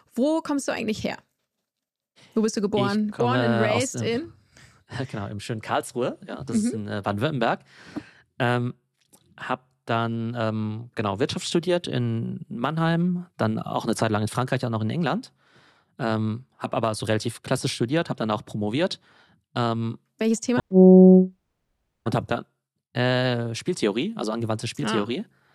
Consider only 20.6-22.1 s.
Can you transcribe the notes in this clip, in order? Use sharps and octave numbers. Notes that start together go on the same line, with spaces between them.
F#3